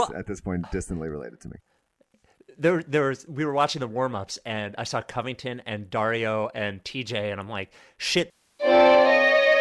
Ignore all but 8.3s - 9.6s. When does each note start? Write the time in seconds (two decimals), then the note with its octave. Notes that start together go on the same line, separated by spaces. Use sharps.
8.64 C4 F4 A4 C5 D5
9.09 C#5 D#5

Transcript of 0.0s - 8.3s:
Well- at this point distantly related to me. There there was we were watching the warm ups and I saw Covington and Dario and TJ and I'm like, shit,